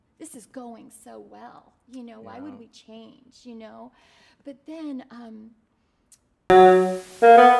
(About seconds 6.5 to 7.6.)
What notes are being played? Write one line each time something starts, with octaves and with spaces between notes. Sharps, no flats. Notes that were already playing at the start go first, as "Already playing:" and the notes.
Already playing: F#3
A#3
B3